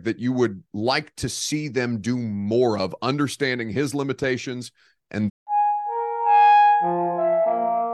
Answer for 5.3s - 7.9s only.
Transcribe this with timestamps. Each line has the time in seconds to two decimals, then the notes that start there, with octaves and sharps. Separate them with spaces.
5.49 G#5
5.88 A#4
6.25 G#5
6.82 F3
7.17 E5
7.46 A#3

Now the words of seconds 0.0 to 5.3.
that you would like to see them do more of, understanding his limitations and